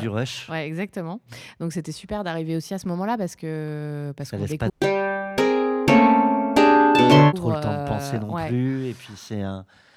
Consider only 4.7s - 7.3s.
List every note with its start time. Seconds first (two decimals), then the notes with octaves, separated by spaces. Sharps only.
4.82 G3 G4
5.38 C4 G#4 A#4
5.88 A3 A#3 C4 C#4
6.56 D4 G4 G#4 A#5
6.95 B2 A5
7.10 D3 C#5 E5 C6